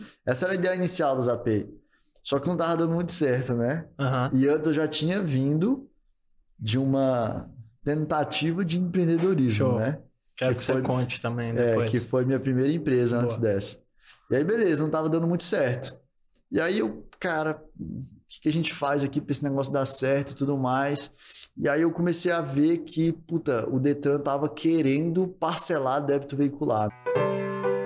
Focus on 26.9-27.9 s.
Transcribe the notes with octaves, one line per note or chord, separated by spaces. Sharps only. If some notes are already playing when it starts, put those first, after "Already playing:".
Already playing: B2
B4
C3 G3 A4 C5
G4 B4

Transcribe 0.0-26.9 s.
Essa era a ideia inicial da Zapay. Só que não tava dando muito certo, né? Aham. E antes eu já tinha vindo de uma tentativa de empreendedorismo, Show. né? Quero Que que, você foi- conte também É, depois. que foi minha primeira empresa Boa. antes dessa. E aí, beleza, não tava dando muito certo. E aí eu, cara, que, a gente faz aqui pra esse negócio dar certo e tudo mais? E aí eu comecei a ver que, puta, o Detran tava querendo parcelar débito veicular,